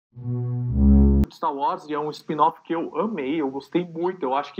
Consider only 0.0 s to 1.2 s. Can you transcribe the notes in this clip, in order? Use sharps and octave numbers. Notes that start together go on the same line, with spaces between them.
B2
C#2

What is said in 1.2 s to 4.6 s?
de Star Wars, é um spin-off que eu amei, eu gostei muito. Eu acho que